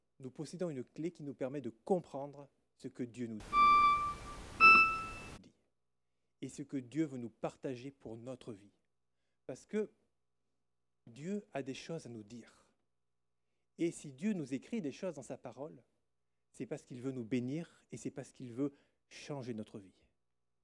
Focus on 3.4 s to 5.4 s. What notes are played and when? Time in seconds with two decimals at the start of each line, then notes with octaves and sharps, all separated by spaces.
3.54 D6
4.61 E6